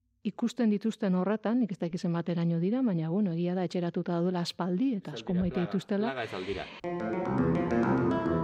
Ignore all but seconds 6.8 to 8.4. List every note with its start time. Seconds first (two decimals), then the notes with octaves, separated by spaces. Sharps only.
6.84 F3
7.00 A2
7.13 F#3
7.25 C2
7.38 E2
7.55 F3
7.71 A#2
7.83 C2
7.98 F2
8.11 E4
8.26 E2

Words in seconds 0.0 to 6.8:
ikusten dituzten horretan, nik ez da ikizen bateraino dira, baina bueno, egia da etxeratuta duela aspaldi eta asko maite dituztela. Plaga ez aldira.